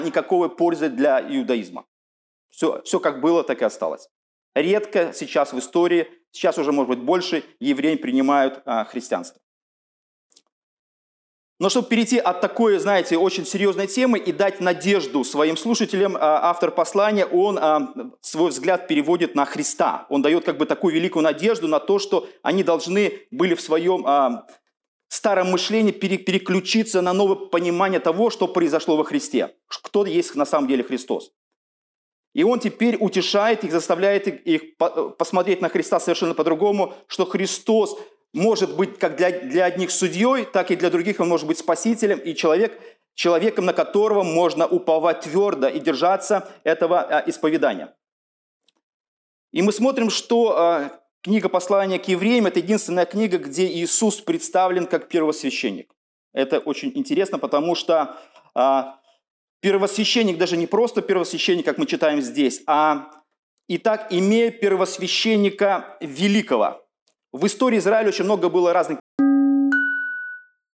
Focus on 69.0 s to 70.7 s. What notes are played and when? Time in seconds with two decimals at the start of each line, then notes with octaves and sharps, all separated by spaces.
69.19 C#4
69.72 F#6